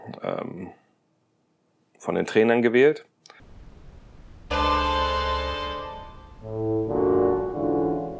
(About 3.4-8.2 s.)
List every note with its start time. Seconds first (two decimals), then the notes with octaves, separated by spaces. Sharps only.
4.51 C#2 G#3 D4 A4 B4 C5 D5
6.42 A2
6.88 F#2 A#2 D3 G#3 F#4
7.53 G#2 D3 E3 C#4 F4 F#4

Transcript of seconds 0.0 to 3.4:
ähm, von den Trainern gewählt.